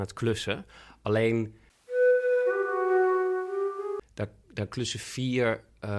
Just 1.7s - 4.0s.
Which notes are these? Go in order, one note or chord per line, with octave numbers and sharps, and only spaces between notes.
B4
B4
F#4
G4
F#4
G4
G#4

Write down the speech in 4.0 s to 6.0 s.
daar, daar klussen vier